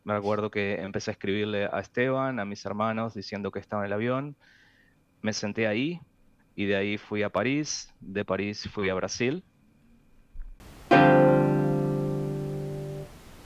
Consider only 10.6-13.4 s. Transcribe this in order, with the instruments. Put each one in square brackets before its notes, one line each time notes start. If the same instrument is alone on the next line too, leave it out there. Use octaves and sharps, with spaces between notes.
[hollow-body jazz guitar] D3 F3 G3 C4 F4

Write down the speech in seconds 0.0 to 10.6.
Me acuerdo que empecé a escribirle a Esteban, a mis hermanos, diciendo que estaba en el avión. Me senté ahí y de ahí fui a París. De París fui a Brasil.